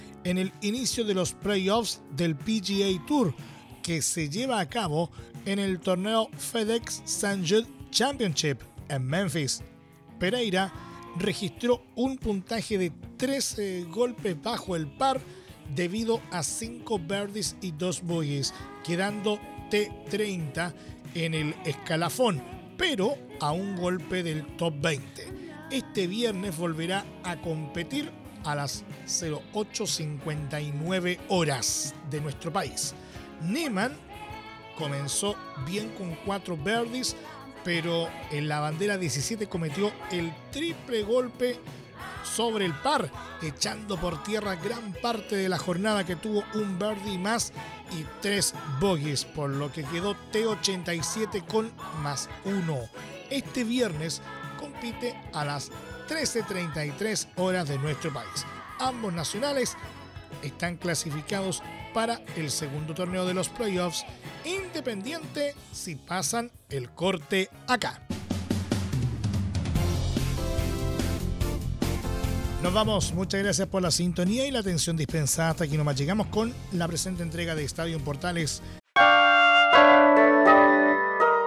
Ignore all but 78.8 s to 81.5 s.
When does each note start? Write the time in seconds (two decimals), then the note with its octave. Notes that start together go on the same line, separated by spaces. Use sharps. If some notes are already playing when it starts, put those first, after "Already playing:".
78.96 D4 F5 G5 C#6
79.73 D4 B4 C#5 E5
80.16 A3 A6
80.45 G3 D#5
81.20 A#4 D#5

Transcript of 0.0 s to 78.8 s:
en el inicio de los playoffs del PGA Tour, que se lleva a cabo en el torneo FedEx St. Jude Championship en Memphis. Pereira registró un puntaje de 13 golpes bajo el par debido a 5 birdies y 2 bogeys, quedando T30 en el escalafón, pero a un golpe del top 20. Este viernes volverá a competir a las 08.59 horas de nuestro país. Neyman comenzó bien con 4 birdies, pero en la bandera 17 cometió el triple golpe sobre el par, echando por tierra gran parte de la jornada que tuvo un birdie más y tres bogies, por lo que quedó T87 con más uno. Este viernes compite a las 13.33 horas de nuestro país. Ambos nacionales están clasificados para el segundo torneo de los playoffs, independiente si pasan el corte acá. Nos vamos, muchas gracias por la sintonía y la atención dispensada. Hasta aquí nomás llegamos con la presente entrega de Estadio Portales